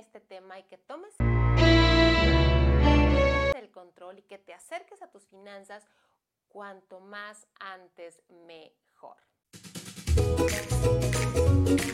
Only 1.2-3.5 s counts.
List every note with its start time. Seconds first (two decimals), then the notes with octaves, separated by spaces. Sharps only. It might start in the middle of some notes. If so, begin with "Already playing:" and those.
Already playing: A#1 A#2
1.57 E4
2.18 C#2 B2
2.80 D4
3.10 C#5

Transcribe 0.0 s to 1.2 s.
este tema y que tomes